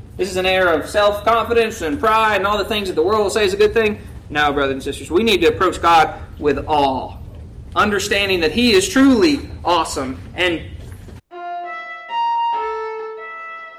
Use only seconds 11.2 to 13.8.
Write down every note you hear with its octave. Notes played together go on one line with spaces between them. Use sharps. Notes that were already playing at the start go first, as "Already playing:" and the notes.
F4
E5
A#5
A4
E5